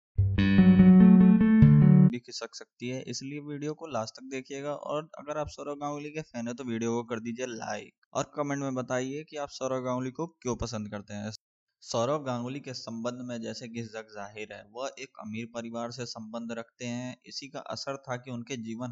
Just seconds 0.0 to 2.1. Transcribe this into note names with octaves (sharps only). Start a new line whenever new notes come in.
G2
G2
F#3
F#3
A3
A3
A3
D3
F#3